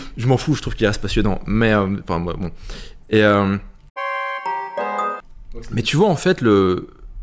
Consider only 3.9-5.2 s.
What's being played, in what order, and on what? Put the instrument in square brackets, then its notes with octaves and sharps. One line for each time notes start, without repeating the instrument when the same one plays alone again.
[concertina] C#5 G5 C6
[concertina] G4 [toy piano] A#5
[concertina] G#3 B3 C5 [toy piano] B4 D5
[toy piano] D#6